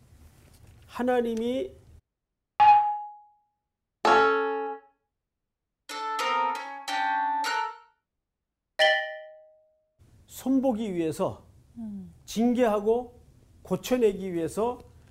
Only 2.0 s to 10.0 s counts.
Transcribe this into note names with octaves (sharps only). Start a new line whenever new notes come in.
G#5
C#4 A4
D4 A4
B3 C4 A4 A#4
C#4
C#4 D4 G5
A4 A#4 F6 F#6
D#5 G5 A6 B6 F#7 G7